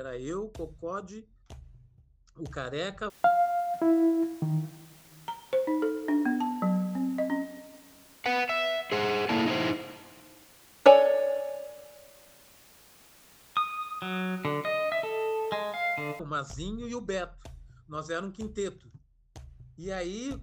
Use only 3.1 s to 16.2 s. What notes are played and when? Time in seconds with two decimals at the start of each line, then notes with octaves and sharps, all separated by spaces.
3.24 F5
3.82 E4
4.42 D#3
5.28 A#5
5.53 C5
5.67 D#4
5.82 A4
6.08 D4
6.25 B3
6.40 A5
6.62 F#3
6.95 C4
7.18 D#5
7.30 C#4
8.26 B4 F#5
8.49 E5
8.92 G#4 C5 F#5
9.29 A#3 E4 A4 D5 A5
9.46 D#4 E4 A4 C5
10.86 A4 C#5 D5 G#5
13.57 D#6
14.02 F#3
14.45 D3
14.65 D#5
14.92 E5
15.03 A4
15.52 G#3
15.74 F5
15.98 D3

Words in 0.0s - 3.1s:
era eu, o Cocode, o Careca,